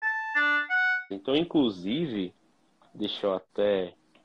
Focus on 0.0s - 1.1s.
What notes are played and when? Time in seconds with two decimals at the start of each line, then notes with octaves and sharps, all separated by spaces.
0.03 A5
0.35 D4
0.70 F#5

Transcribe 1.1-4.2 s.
Então, inclusive, deixa eu até